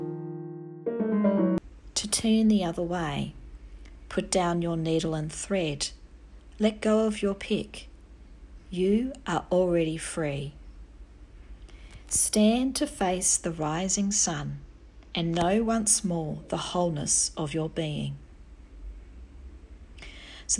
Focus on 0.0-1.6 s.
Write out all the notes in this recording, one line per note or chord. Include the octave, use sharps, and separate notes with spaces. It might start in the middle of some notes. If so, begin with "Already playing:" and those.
Already playing: D#3 F3
A#3
A3
G#3
G3
E3 F#3